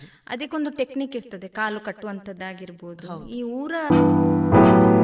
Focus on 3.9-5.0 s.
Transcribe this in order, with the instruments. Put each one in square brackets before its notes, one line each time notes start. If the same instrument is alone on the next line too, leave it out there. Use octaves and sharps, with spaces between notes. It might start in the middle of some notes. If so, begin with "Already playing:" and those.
Already playing: [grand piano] G2 E3 B3
A2 F#3 B3 E4 G4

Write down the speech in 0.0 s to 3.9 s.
ಅದಕ್ಕೊಂದು ಟೆಕ್ನಿಕ್ ಇರ್ತದೆ. ಕಾಲು ಕಟ್ಟುವಂತದ್ದಾಗಿರ್ಬೋದು ಈ ಊರ